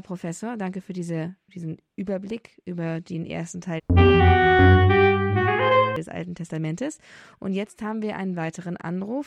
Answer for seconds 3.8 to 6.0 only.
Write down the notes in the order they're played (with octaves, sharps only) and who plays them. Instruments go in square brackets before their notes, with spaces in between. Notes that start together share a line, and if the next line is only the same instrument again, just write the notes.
[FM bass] F2
[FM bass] E2 [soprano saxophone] G4
[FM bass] F2
[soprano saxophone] F#4
[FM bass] E2
F#2
G2
[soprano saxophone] G4
[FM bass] G#2
[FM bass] A2 [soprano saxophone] F#4
[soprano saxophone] G#4
C5
C5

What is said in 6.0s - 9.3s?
des Alten Testamentes. Und jetzt haben wir einen weiteren Anruf